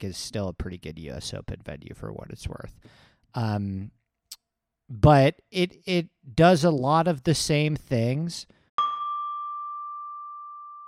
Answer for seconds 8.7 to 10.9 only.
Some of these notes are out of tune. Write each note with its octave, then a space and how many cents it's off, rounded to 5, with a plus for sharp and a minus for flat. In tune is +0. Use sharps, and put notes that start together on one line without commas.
D6 +5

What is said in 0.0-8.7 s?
is still a pretty good U.S. Open venue for what it's worth. Um, but it it does a lot of the same things